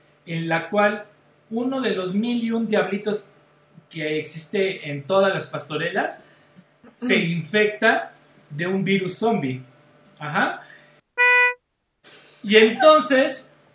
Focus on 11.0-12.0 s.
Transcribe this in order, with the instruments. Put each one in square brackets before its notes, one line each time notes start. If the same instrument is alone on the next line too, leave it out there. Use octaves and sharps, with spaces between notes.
[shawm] B4